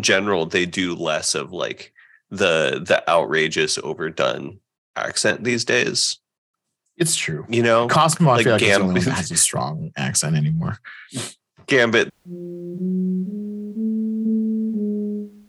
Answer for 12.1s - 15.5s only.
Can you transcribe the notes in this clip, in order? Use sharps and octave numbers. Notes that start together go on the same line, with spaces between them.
F3
F#3
G#3
A3
A3
G#3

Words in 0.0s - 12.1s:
general they do less of like the the outrageous overdone accent these days. It's true. You know? Cosmo Like like is the only one has a strong accent anymore. Gambit